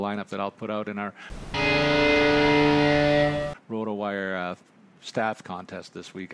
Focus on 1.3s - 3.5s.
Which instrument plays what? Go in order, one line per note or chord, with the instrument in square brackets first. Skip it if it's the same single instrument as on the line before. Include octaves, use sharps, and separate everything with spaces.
[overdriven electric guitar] D3 G#4